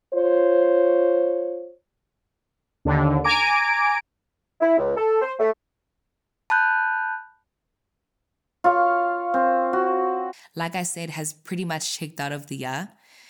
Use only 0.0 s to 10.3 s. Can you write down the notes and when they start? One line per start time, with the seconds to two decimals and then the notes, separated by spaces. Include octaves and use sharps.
0.14 F4 C5 C#5
2.85 D#2 D3
3.24 G#5 A#5 D6 D7
4.61 E4
4.78 C#2
4.96 A4
5.21 C5
5.39 A3
6.50 A5 B5 F#6 G6
8.64 F4 C#5 F5
9.34 C4
9.73 F#4